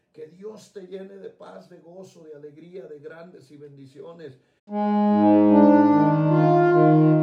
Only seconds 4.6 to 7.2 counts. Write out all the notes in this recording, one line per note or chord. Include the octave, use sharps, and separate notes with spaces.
G#3
G#2
D4
D#3
F4
D#3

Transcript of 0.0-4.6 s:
Que Dios te llene de paz, de gozo, de alegría, de grandes y bendiciones.